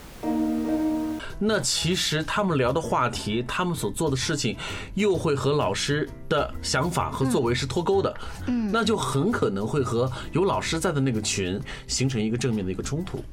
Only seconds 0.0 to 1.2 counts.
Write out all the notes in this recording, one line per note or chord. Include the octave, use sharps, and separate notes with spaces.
A#3 D#4
A#3 D#4